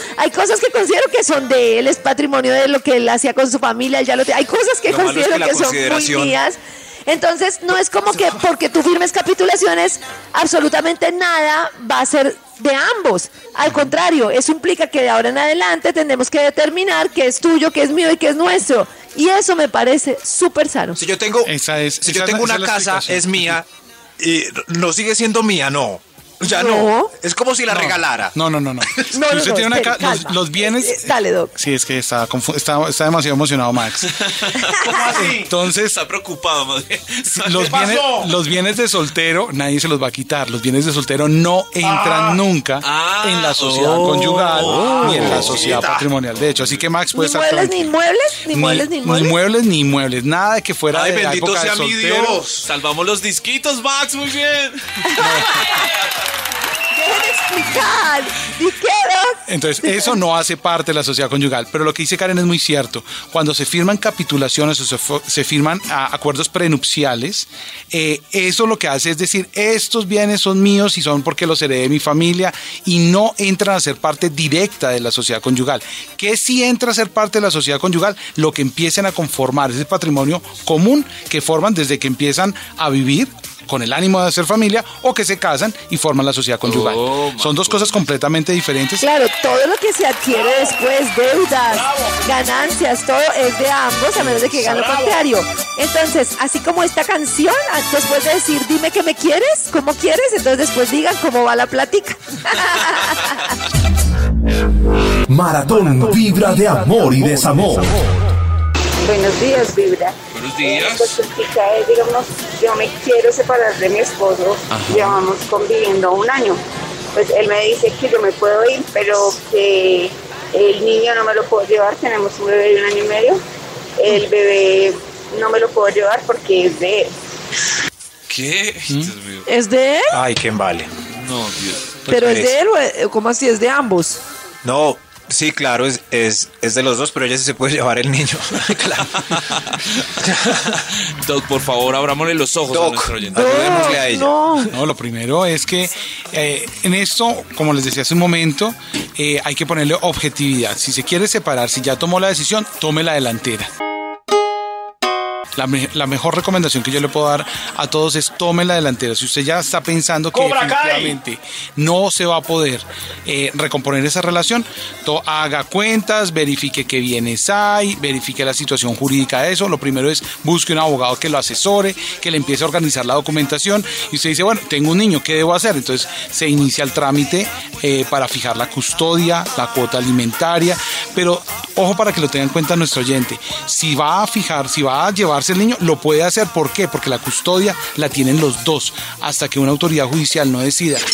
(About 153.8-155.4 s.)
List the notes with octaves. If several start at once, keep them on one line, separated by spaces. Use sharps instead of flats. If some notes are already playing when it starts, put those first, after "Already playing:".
Already playing: D#4 G#4
G#4 D#5
F#4 C5 D#5